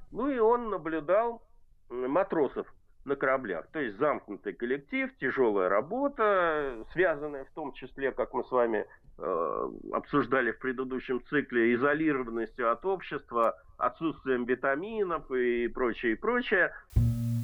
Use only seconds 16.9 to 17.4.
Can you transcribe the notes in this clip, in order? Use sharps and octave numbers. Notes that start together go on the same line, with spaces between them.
A#2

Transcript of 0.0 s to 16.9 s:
Ну и он наблюдал матросов на кораблях. То есть замкнутый коллектив, тяжелая работа, связанная в том числе, как мы с вами э, обсуждали в предыдущем цикле, изолированностью от общества, отсутствием витаминов и прочее, и прочее.